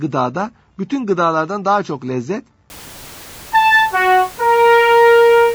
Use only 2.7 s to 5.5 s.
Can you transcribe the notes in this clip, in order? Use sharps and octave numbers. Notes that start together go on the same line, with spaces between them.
A5
F#4
A#4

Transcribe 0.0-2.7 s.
gıdada bütün gıdalardan daha çok lezzet,